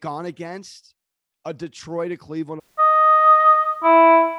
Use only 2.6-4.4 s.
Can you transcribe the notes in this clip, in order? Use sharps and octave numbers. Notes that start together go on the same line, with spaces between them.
D#5
E4